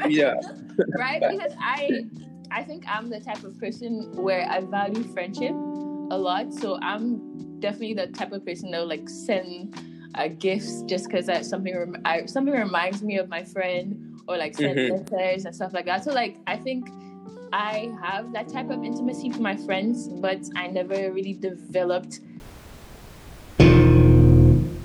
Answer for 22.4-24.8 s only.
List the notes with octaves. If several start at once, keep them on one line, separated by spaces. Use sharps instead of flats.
E1 E2 D#3 F3